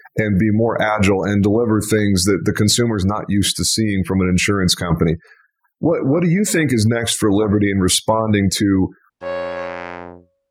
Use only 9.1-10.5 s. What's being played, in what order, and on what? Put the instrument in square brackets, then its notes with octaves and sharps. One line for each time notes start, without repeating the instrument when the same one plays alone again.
[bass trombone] F2 [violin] C#5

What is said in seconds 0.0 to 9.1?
and be more agile and deliver things that the consumer is not used to seeing from an insurance company. What what do you think is next for Liberty in responding to